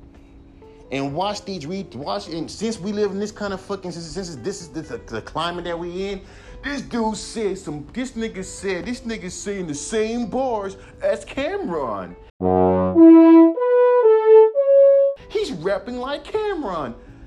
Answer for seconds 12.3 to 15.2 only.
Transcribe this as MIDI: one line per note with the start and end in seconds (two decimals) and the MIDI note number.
12.42 12.89 42
12.95 13.46 64
13.56 14.04 71
14.04 14.43 69
14.55 15.10 73